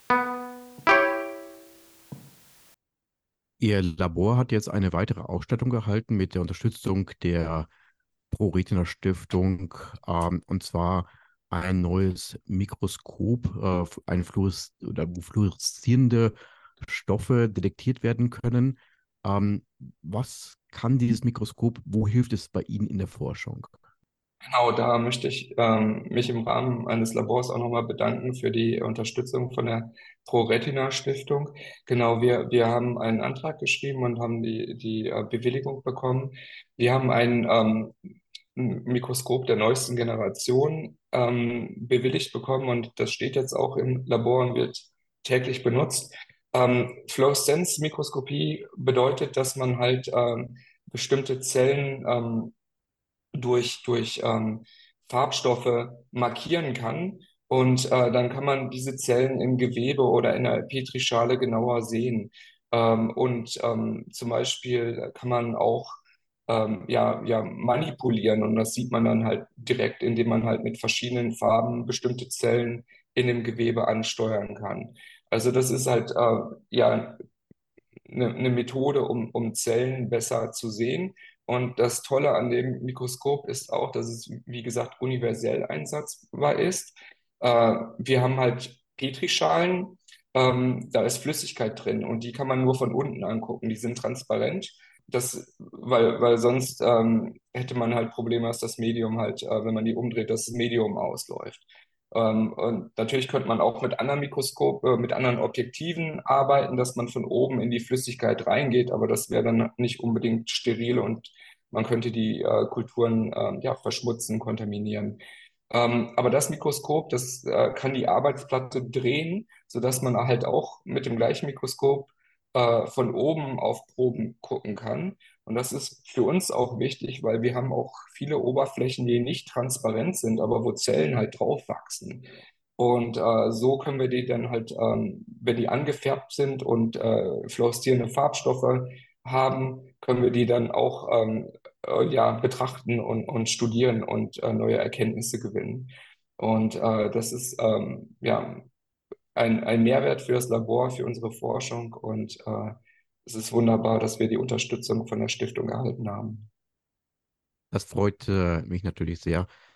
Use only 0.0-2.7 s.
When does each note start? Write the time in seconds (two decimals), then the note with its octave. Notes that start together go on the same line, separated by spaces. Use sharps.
0.10 B3
0.87 E4 G4 C#5